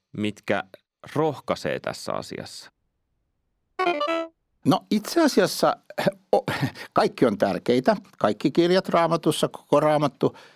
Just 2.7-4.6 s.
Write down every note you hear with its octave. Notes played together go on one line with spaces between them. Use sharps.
F#4
F4
D4
D5
E4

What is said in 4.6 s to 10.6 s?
No itse asiassa kaikki on tärkeitä, kaikki kirjat raamatussa, koko raamattu,